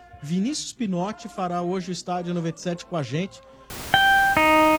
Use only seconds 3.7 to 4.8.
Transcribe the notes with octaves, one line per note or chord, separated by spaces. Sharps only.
G5
D#4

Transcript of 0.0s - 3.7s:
Vinícius Pinotti fará hoje o estádio 97 com a gente.